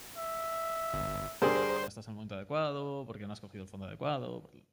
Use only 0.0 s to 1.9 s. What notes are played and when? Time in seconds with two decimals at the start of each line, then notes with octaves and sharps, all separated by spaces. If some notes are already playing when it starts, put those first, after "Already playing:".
0.16 E5
0.94 G1
1.42 G2 D3 G3 G#4 A#4 C5 C6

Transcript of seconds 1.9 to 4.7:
estás en el momento adecuado, porque no has cogido el fondo adecuado,